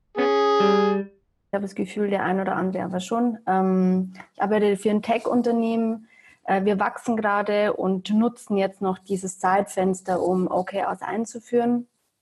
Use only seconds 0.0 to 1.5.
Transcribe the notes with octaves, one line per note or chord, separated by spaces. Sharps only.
B3 C#4 G#4
G3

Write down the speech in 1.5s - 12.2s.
habe das Gefühl, der ein oder andere aber schon. Ähm, ich arbeite für ein Tech-Unternehmen. Äh, wir wachsen gerade und nutzen jetzt noch dieses Zeitfenster, um OKRs einzuführen,